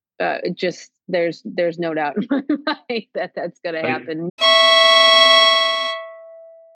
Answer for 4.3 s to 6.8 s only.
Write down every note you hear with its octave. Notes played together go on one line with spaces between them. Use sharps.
E5 C#6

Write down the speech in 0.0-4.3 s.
Uh, just there's there's no doubt in my mind that that's going to happen.